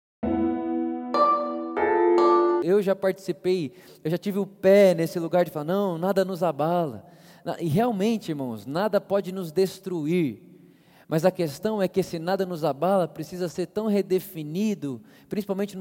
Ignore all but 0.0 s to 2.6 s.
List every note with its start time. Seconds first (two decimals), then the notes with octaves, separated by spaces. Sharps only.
0.23 B3 E4 E5
1.14 D5
1.77 F4 G#4 A4
2.18 D4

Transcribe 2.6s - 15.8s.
Eu já participei, eu já tive o pé nesse lugar de falar: Não, nada nos abala. E realmente, irmãos, nada pode nos destruir, mas a questão é que esse nada nos abala precisa ser tão redefinido, principalmente no